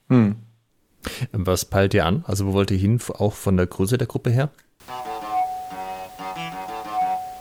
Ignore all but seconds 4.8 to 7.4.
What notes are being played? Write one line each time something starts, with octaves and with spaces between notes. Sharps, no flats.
B2
A2
G#2
F#2
F#2
E3
F#2
A2
G#2
F#2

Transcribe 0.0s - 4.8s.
Hm. Was peilt ihr an? Also wo wollt ihr hin, auch von der Größe der Gruppe her?